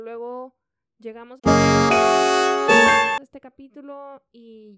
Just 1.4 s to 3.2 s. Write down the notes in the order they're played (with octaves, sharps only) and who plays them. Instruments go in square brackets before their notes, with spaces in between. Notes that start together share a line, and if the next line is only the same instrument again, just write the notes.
[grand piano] F#1 D#5 [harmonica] A#3 [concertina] C#4 G#4
[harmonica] F#4 [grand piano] E5 D#7
[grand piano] A3 A#3 A#4 [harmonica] C#5 A5
[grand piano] G6 C7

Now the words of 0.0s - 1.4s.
luego llegamos